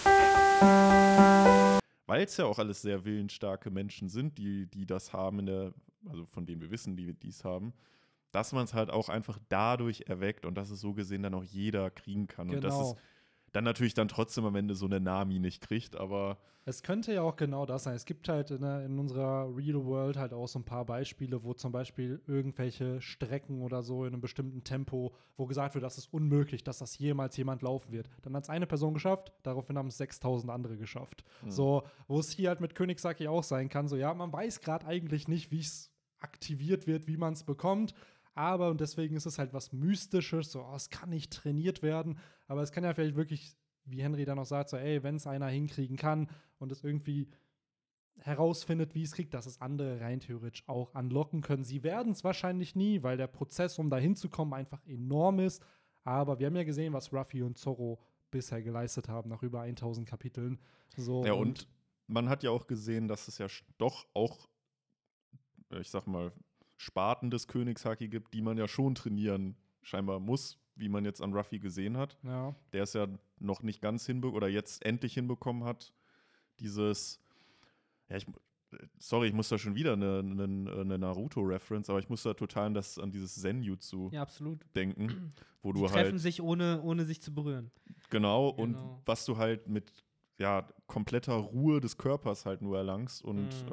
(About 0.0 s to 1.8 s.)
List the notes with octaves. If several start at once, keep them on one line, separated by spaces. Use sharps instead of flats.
G4
G4
G3
G4
G3
B4